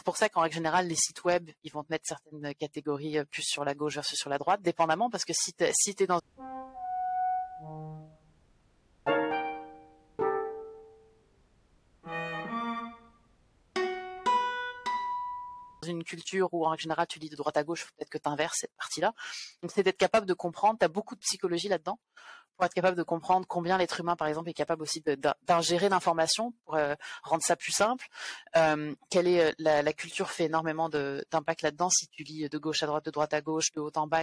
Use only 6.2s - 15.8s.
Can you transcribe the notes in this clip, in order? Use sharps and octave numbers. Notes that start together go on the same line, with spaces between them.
C4
F#5
D#3
D#4 A#4 C#5 F5 A5
G5
G4 A4
E3 D#5
A#3 D6
F#4
B4
B5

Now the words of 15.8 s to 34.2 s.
une culture où en règle générale tu lis de droite à gauche peut-être que tu inverses cette partie-là. Donc c'est d'être capable de comprendre tu as beaucoup de psychologie là-dedans pour être capable de comprendre combien l'être humain, par exemple, est capable aussi d'ingérer l'information pour euh, rendre ça plus simple. Euh, quelle est la, la, culture fait énormément d'impact là-dedans. Si tu lis de gauche à droite, de droite à gauche, de haut en bas,